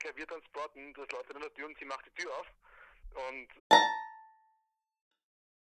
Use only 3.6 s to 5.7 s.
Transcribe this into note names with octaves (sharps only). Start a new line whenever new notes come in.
A5 A#5